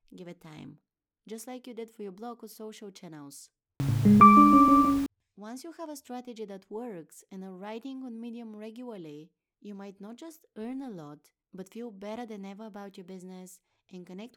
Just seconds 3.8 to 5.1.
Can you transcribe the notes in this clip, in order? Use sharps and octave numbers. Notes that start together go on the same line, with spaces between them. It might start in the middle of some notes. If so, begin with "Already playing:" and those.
Already playing: C#3
A2
G#3
G#3 D6
D4
C#4
C#4
C#4